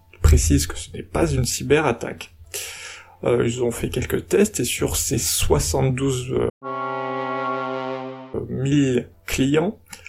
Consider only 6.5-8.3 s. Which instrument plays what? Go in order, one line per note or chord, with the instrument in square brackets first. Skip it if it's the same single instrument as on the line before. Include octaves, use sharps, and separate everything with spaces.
[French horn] C3 [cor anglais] C#4